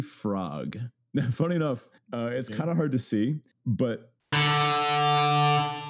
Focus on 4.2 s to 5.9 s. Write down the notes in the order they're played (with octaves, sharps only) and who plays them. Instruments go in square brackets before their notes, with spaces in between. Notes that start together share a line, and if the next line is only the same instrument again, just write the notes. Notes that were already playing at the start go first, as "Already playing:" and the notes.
[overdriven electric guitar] D3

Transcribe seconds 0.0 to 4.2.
Frog. Now, funny enough, uh, it's kind of hard to see, but